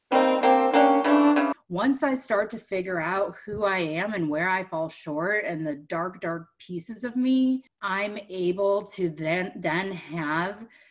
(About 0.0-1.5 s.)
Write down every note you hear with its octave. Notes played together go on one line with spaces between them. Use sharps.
G3 A#3 C4 D#4
A#3 C4 D4 G4
A#3 C#4 D4 G4
C#3 E3 A3 D4
C#3 E3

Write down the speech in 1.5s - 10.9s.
once I start to figure out who I am and where I fall short and the dark, dark pieces of me, I'm able to then then have